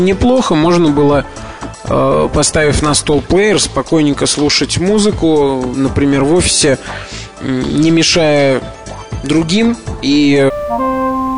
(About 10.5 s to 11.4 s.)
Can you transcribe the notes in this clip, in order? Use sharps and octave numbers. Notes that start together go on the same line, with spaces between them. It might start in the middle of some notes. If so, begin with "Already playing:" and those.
Already playing: D5
A#3
C4 C5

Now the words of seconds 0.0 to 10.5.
неплохо. Можно было, а, поставив на стол плеер, спокойненько слушать музыку, например, в офисе, не мешая другим и